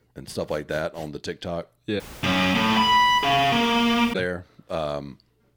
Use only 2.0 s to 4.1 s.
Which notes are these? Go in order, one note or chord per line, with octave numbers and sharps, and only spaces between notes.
F#2 C#4
A2
B5
G#4 F5
A#3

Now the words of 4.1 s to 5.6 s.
there. Um,